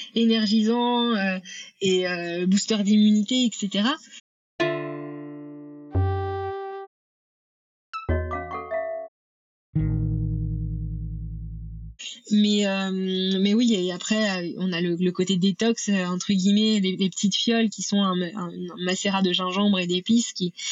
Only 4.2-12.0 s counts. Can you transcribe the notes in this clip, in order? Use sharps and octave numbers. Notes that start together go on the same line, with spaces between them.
D3 F4 E5
F#2 G4
E6
E2 F#4 C#5 D#5
C#4 F5 D6
A4 F#5 C#6
E5 F5
A1 D#3